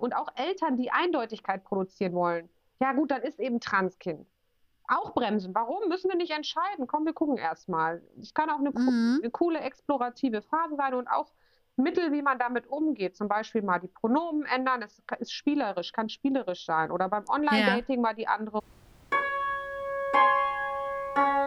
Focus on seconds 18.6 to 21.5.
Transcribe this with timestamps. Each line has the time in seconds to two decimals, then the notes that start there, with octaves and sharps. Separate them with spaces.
19.12 C#5
20.13 C#5 G#5 C6
21.16 C#4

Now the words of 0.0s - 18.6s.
Und auch Eltern, die Eindeutigkeit produzieren wollen. Ja, gut, dann ist eben Transkind auch bremsen. Warum müssen wir nicht entscheiden? Komm, wir gucken erstmal. Es kann auch eine, mhm. eine, coole explorative Phase sein und auch Mittel, wie man damit umgeht. Zum Beispiel mal die Pronomen ändern. Es ist spielerisch, kann spielerisch sein. Oder beim Online-Dating ja. mal die andere